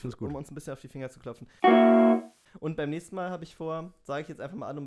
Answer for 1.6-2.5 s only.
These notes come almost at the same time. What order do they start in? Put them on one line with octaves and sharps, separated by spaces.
F#4 A#3 E4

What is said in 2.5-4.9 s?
Und beim nächsten Mal habe ich vor, sage ich jetzt einfach mal an, um ein